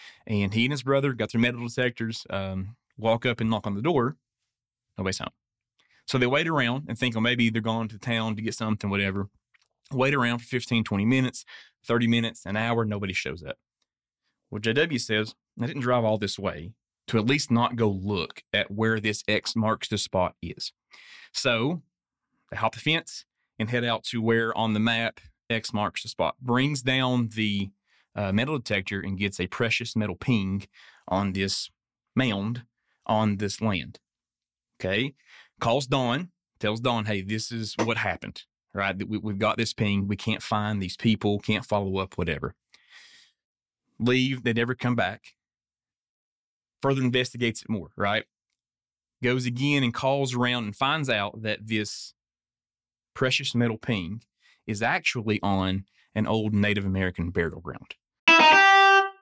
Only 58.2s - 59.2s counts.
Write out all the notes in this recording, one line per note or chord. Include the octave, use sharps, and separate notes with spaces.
E4
D#4
G4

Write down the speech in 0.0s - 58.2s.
And he and his brother got their metal detectors, um, walk up and knock on the door. Nobody's home. So they wait around and think, oh, maybe they're going to town to get something, whatever. Wait around for 15, 20 minutes, 30 minutes, an hour, nobody shows up. Well, JW says, I didn't drive all this way to at least not go look at where this X marks the spot is. So they hop the fence and head out to where on the map X marks the spot. Brings down the uh, metal detector and gets a precious metal ping on this mound on this land. Okay. Calls Dawn, tells Dawn, hey, this is what happened, right? We, we've got this ping. We can't find these people, can't follow up, whatever. Leave. They never come back. Further investigates it more, right? Goes again and calls around and finds out that this precious metal ping is actually on an old Native American burial ground.